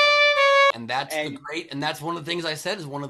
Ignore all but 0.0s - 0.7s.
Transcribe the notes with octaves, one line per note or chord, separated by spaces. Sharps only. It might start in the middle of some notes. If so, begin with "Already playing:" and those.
Already playing: D5
C#5